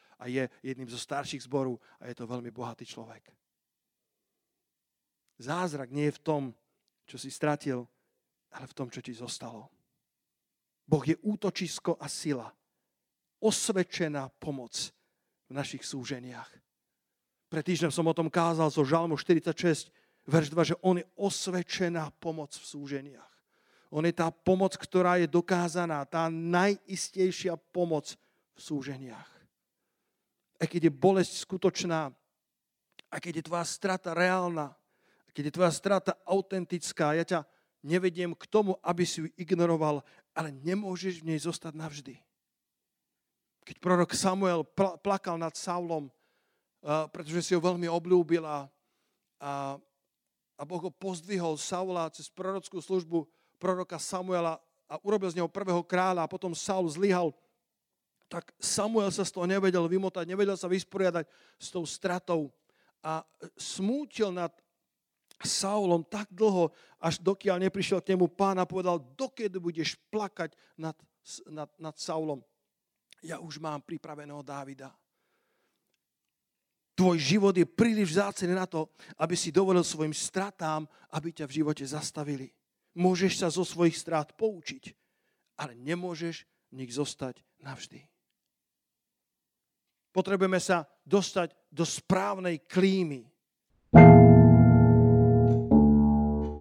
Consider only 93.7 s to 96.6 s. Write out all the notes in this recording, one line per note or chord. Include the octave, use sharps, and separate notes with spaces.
D#1 E2 E3 F5 A5 C7
D2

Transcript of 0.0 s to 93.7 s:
a je jedným zo starších zborov a je to veľmi bohatý človek. Zázrak nie je v tom, čo si stratil, ale v tom, čo ti zostalo. Boh je útočisko a sila. Osvedčená pomoc v našich súženiach. Pre týždňom som o tom kázal zo Žalmu 46, verš 2, že on je osvedčená pomoc v súženiach. On je tá pomoc, ktorá je dokázaná, tá najistejšia pomoc v súženiach. A keď je bolesť skutočná, a keď je tvoja strata reálna, a keď je tvoja strata autentická, ja ťa nevediem k tomu, aby si ju ignoroval, ale nemôžeš v nej zostať navždy. Keď prorok Samuel pl- plakal nad Saulom, pretože si ho veľmi obľúbil a, a, a Boh ho pozdvihol Saula cez prorockú službu, proroka Samuela a urobil z neho prvého kráľa a potom Saul zlyhal, tak Samuel sa z toho nevedel vymotať, nevedel sa vysporiadať s tou stratou a smútil nad Saulom tak dlho, až dokiaľ neprišiel k nemu pán a povedal, dokedy budeš plakať nad, nad, nad Saulom. Ja už mám pripraveného Dávida. Tvoj život je príliš vzácený na to, aby si dovolil svojim stratám, aby ťa v živote zastavili. Môžeš sa zo svojich strát poučiť, ale nemôžeš v nich zostať navždy. Potrebujeme sa dostať do správnej klímy.